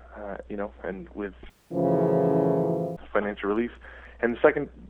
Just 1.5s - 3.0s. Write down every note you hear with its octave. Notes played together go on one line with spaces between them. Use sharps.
F#2 A2 C#3 E3 F3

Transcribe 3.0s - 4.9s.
financial relief. And the second